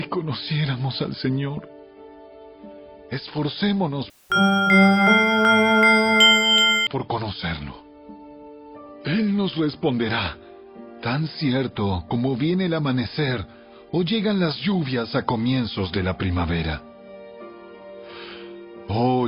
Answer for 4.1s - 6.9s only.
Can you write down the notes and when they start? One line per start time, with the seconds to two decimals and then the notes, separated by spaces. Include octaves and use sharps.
4.32 G3 F6
4.70 G3 C7
5.07 A3 F6
5.45 F6
5.83 C7
6.20 G7
6.58 G7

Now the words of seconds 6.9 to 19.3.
por conocerlo. Él nos responderá tan cierto como viene el amanecer o llegan las lluvias a comienzos de la primavera. Oh